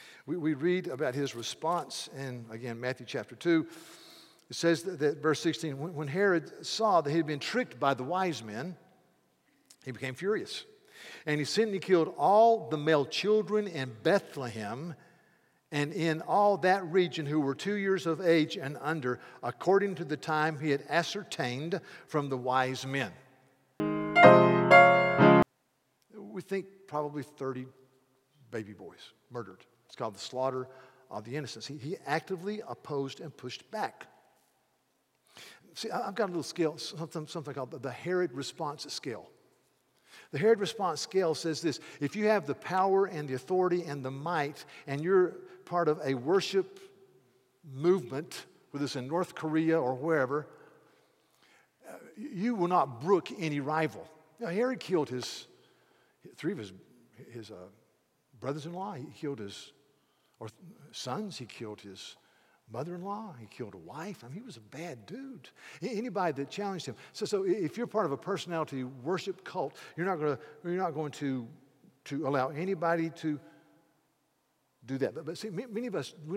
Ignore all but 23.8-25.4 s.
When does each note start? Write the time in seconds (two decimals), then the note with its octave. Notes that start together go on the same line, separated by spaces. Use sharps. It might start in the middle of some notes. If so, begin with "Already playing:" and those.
Already playing: D#3 G#3
24.16 F5
24.23 C3 F3 G#3 C5 D#5
24.71 C#5 F5
25.18 C#3 F3 G#3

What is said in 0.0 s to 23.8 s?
We, we read about his response in, again, Matthew chapter 2. It says that, that verse 16, when, when Herod saw that he had been tricked by the wise men, he became furious. And he sent and killed all the male children in Bethlehem and in all that region who were two years of age and under, according to the time he had ascertained from the wise men.